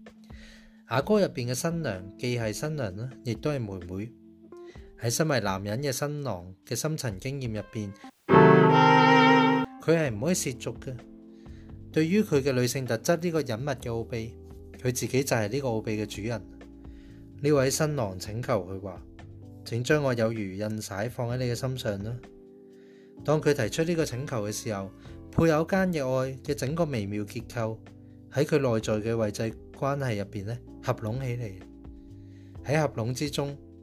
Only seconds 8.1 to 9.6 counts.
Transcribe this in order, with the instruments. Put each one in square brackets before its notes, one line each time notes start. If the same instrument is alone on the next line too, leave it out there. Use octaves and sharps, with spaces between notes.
[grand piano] C3 D#3 A4 [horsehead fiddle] F#3 A3
[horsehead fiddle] C4 A#4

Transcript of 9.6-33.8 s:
佢系唔可以涉足嘅。对于佢嘅女性特质呢个隐密嘅奥秘，佢自己就系呢个奥秘嘅主人。呢位新郎请求佢话：请将我有如印玺放喺你嘅心上啦。当佢提出呢个请求嘅时候，配偶间嘅爱嘅整个微妙结构喺佢内在嘅位置关系入边咧，合拢起嚟喺合拢之中，